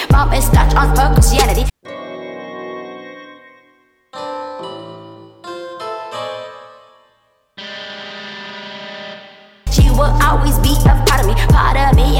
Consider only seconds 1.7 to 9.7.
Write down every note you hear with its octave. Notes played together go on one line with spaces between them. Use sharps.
F#2 B2 E3 D4 C5 C#5 C#6 A#6
C4 D4 B4
A1 B5
F4 C5
A4 B4 E5 C6
C5 D5 D#5 G#5 B5 C#6
G3 G#3